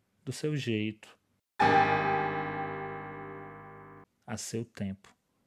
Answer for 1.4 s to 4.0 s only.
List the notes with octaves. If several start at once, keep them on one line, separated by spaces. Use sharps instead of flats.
G#1 G2 G4 G5 G#5 A6